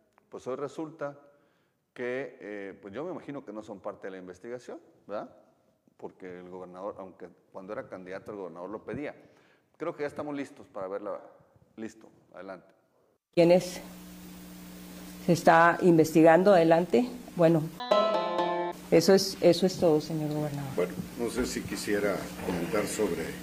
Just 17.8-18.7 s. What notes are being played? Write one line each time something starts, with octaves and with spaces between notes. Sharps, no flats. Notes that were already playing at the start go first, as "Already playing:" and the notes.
Already playing: B3
G#3 E5
F3
F3